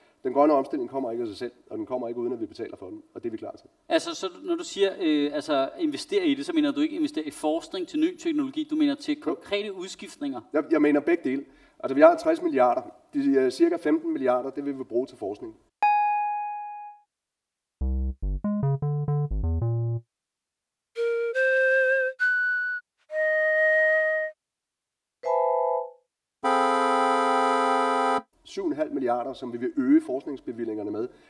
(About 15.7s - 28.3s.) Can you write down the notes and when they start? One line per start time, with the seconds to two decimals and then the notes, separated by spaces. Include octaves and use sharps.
15.83 G#5
17.81 C2
18.22 G1
18.44 G#3
18.63 C#3
18.82 D3
19.08 D3
19.31 G#1
19.43 E2
19.61 A#2
20.96 A#4
21.34 C5
22.20 F#6
23.11 D#5
25.23 B4 C5 E5 G#5 A5 B5
26.44 C4 G#4 A4 F5 G5 B5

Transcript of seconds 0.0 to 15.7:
Den grønne omstilling kommer ikke af sig selv, og den kommer ikke uden, at vi betaler for den, og det er vi klar til. Altså, så når du siger, øh, altså investere i det, så mener du ikke investere i forskning til ny teknologi, du mener til konkrete udskiftninger? Jeg, jeg mener begge dele. Altså, vi har 60 milliarder. De uh, cirka 15 milliarder, det vil vi bruge til forskning.